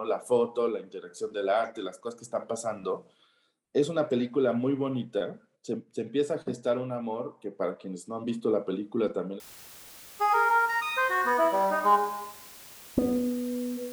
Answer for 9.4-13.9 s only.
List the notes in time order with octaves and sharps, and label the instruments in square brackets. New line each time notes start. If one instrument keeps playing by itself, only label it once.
[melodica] G#4
A#4
A#4
A#5
D#6
C5
F#4
B3
E4
G3
D#4
G#3
[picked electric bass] B3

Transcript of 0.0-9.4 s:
La foto, la interacción del arte, las cosas que están pasando. Es una película muy bonita. Se, empieza a gestar un amor que para quienes no han visto la película también